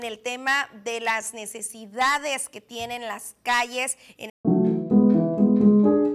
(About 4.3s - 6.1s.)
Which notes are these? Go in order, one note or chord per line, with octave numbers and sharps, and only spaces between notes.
F#3 A3
E3
G#3 B3
E3
G#3 B3
G#3
D4 G#4